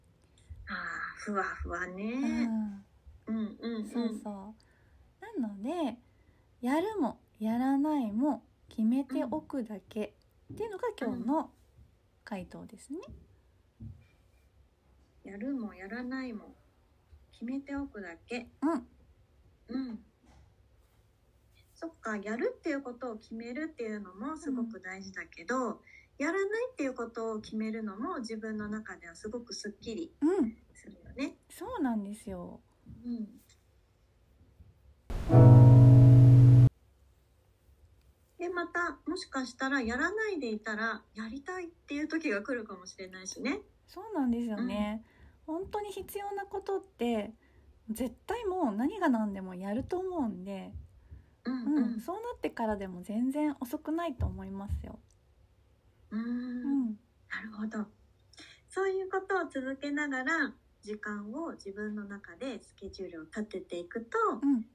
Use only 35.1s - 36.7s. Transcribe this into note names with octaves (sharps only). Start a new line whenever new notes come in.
G#2 B2 A3 B3 C#4 E4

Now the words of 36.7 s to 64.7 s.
で、また、もしかしたらやらないでいたら、やりたいっていう時が来るかもしれないしね。そうなんですよね。本当に必要なことって絶対もう何が何でもやると思うんで、うんうんうん。そうなってからでも全然遅くないと思いますよ。うー。うんん。なるほど。そういうことを続けながら、時間を自分の中でスケジュールを立てていくと、うん。